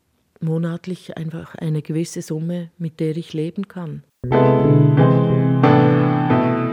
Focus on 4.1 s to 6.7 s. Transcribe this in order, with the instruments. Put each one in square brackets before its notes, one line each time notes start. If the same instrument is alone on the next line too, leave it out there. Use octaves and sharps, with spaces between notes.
[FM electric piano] B2
[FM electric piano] C3 [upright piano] G#3 B3 E4 A4
[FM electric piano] C3
B2 D3
[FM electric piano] C3 [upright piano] E3 G#3 C4
[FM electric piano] C3
[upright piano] A2 E3 B3 D4 A4
B2 A3 E4 A4